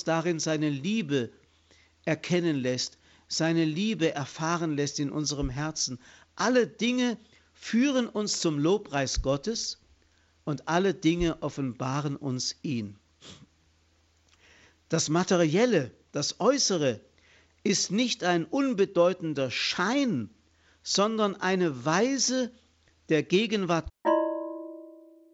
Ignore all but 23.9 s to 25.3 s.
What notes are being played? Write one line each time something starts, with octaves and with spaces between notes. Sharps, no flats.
E4 F4 D5 D#5 B5 C6